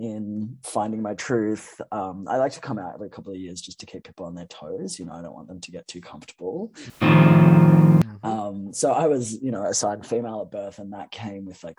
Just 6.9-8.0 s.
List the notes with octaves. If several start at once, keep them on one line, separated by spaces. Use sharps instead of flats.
A2 D#3 F3 C4